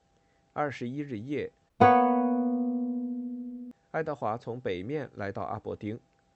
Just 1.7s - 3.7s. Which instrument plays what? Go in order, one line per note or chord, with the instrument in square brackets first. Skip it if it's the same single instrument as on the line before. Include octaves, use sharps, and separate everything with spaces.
[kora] A#3 B3 B4 C#5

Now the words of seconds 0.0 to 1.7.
二十一日夜，